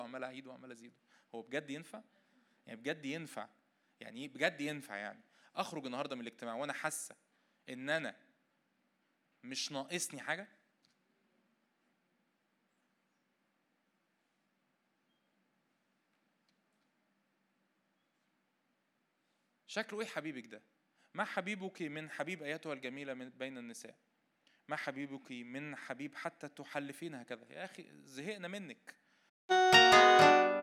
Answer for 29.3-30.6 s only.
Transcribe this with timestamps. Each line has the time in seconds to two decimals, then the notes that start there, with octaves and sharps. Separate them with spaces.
29.51 F#4
29.72 A#3 A#5
29.92 G#3 B3 G#4
30.19 G3 D4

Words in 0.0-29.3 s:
وعمال أعيده وعمال أزيده. هو بجد ينفع؟ يعني بجد ينفع يعني إيه بجد ينفع يعني؟ أخرج النهاردة من الاجتماع وأنا حاسة إن أنا مش ناقصني حاجة؟ شكله إيه حبيبك ده؟ ما حبيبك من حبيب أيتها الجميلة من بين النساء. ما حبيبك من حبيب حتى تحلفين هكذا. يا أخي زهقنا منك.